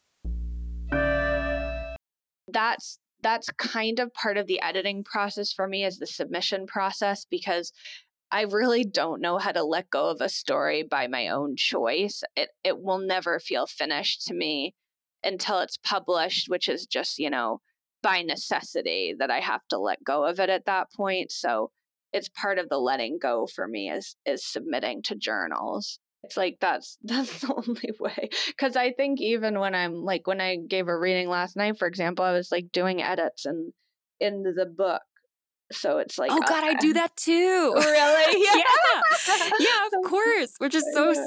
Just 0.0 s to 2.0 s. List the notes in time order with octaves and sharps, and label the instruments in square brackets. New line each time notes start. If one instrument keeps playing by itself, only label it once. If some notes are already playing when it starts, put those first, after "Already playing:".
[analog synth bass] A#1
[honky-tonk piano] C#3 G6 D7 [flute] D5 [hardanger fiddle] E5